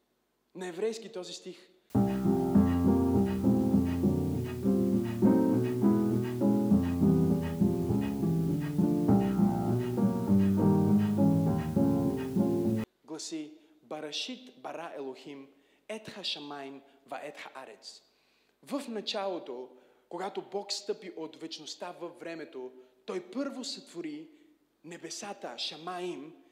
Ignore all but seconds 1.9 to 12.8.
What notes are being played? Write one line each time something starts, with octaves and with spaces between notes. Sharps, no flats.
C2
C3 F3
F2
C3 F3 A#3
C2
B2 G#3 C4 E4
F2
D3 F#3 A#3
B2
G3 C4 F4
A#2
F#3 A3 C4 D#4
B2
G#3 B3 E4
B2
G#3 C#4 E4
F2
C3 E3 G3 B3
E2
C3 F3
C#2
C3 E3
D3
F3 A3 D4
C2
A#2 F3
B2
F#3 A#3
G2
D#3 G3 A#3 D#4
G#2
E3 G#3 C#4 E4
D#2
C#3 F3 A3 C#4
C3
F3 A3 C#4 F4
A2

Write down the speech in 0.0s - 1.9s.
На еврейски този стих